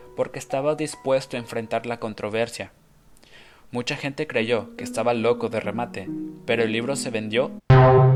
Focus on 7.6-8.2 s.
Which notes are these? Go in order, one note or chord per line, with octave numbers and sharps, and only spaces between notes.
C3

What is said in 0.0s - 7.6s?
porque estaba dispuesto a enfrentar la controversia. Mucha gente creyó que estaba loco de remate, pero el libro se vendió